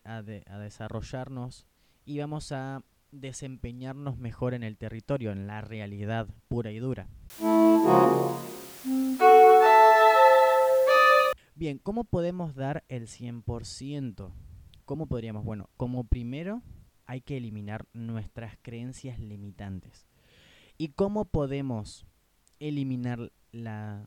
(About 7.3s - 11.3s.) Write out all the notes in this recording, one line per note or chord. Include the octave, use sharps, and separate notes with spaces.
A3 E4
C#3 F3 G#3 A#3 F#4 G#4
C4
F#4 A4
E5 A5
C5
D5 D#6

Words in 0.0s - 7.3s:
desarrollarnos y vamos a desempeñarnos mejor en el territorio, en la realidad pura y dura.